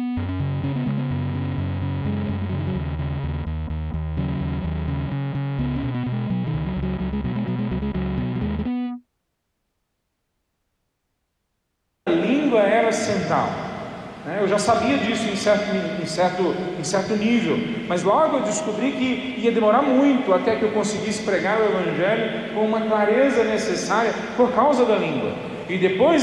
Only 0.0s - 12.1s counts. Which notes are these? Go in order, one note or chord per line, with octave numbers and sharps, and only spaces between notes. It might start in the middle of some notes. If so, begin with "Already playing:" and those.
Already playing: B3
F#2
C#4
C#3
C#3 C#4
B3
C#3 G#3
B3
F#2
C#3
F#2
C#3
F#2 G#3
F#2
G#3
C#3 F#3
D#3
F#3
D#2
C#3
D#2
D#2
D#2
D#2
C#3 F#3
D#2
D#2
C#3
C#3
C#3
C#2 B3
C#4
B2
B3
B2
G#3
B2 F#3
D#3
C#2
F#3
C#2
F#3
C#2 F#3
G#3
B2 F#3
G#3
B2 F#3
G#3
C#2 F#3
G#3
C#2 F#3
B2
F#3
D#2 G#3
G#3
B3